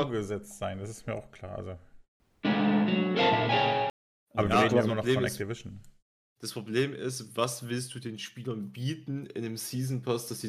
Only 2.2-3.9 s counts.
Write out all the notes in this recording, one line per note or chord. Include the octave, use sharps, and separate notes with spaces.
G#3 A3 D4
F#3
A4 A#4 C5 F5 F#5 A5
A#2 E5
G#4 C#5 G5 G#5